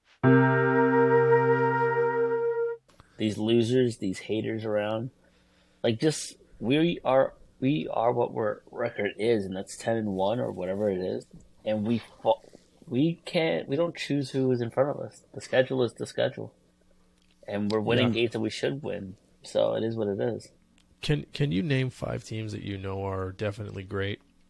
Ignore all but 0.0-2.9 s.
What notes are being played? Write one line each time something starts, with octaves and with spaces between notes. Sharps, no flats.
C3 A#4